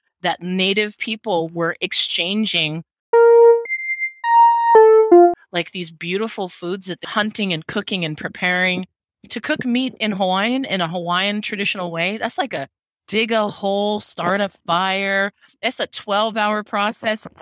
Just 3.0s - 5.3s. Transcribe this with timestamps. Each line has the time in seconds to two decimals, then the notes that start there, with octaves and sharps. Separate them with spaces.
3.13 A#4
3.65 C7
4.24 A#5
4.75 A4
5.11 F4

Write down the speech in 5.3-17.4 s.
like these beautiful foods that hunting and cooking and preparing to cook meat in Hawaiian in a Hawaiian traditional way. That's like a dig a hole, start a fire. It's a 12 hour process.